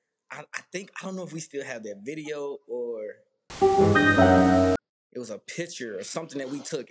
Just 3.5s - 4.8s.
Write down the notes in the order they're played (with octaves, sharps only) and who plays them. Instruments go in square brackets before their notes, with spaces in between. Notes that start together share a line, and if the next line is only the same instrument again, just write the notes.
[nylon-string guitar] G4
G#2 E3 G#3
[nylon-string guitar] D4 [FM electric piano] D#6 G6 A#6
[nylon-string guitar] F#2 D#4 F#5 [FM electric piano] C#4 A#4 E5